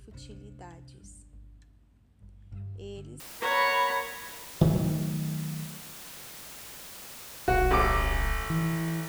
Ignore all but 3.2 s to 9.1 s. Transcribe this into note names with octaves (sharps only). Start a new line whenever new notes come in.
A#4 C#5 F#5 A#5 B5
D#3 F#3 A3
D1 B1 F#4
A1 D6
E3